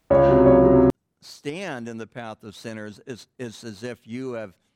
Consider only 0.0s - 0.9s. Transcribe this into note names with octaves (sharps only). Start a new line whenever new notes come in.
C#2 C#5
C3 F#3
C#2 C#5
C3 F#3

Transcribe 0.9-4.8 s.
stand in the path of sinners, it's, it's as if you have